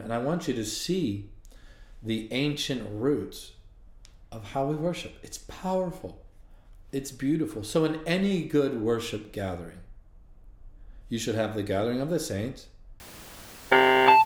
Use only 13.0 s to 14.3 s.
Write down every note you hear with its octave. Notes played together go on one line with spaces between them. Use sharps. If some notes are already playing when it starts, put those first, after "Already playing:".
C3
A5